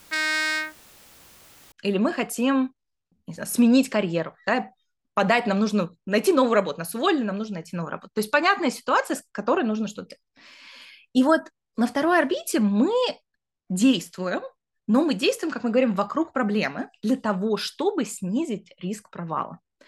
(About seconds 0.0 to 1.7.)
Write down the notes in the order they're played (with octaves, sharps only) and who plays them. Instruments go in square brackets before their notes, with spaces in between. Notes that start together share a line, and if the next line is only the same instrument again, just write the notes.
[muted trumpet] D#4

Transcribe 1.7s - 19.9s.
Или мы хотим не знаю, сменить карьеру, да, подать, нам нужно найти новую работу. Нас уволили, нам нужно найти новую работу. То есть понятная ситуация, с которой нужно что-то. И вот на второй орбите мы действуем, но мы действуем, как мы говорим, вокруг проблемы для того, чтобы снизить риск провала.